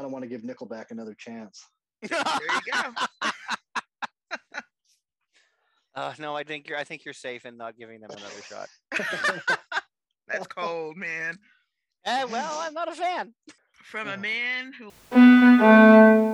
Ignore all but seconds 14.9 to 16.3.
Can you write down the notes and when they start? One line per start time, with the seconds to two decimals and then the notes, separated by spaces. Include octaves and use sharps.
15.14 B3
15.60 A3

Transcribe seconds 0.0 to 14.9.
of want to give Nickelback another chance. There you go. Uh, no, I think you're. I think you're safe in not giving them another shot. That's cold, man. Eh, well, I'm not a fan. From a man who